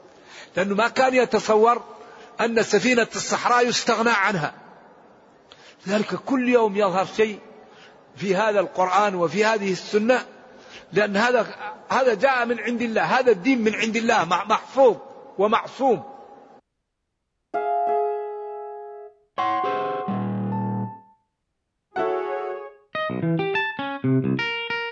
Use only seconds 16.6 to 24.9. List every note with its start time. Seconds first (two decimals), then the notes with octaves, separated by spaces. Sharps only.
17.54 G#4 E5 F5
17.87 G#4 E5
19.38 C#5 F#5 G5 C6 C#6
19.64 G4 G#4 C5
20.08 A#2 G3
20.52 A5
21.96 E4 F#4 G#4 A4 C#5 F#5
22.95 D#5
23.10 B1
23.23 E3
23.39 G4
23.55 A5
23.79 C#4
24.04 C3
24.24 C2
24.39 A#4
24.70 A#4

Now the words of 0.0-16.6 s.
لأنه ما كان يتصور أن سفينة الصحراء يستغنى عنها. لذلك كل يوم يظهر شيء في هذا القرآن وفي هذه السنة لأن هذا هذا جاء من عند الله هذا الدين من عند الله محفوظ ومعصوم.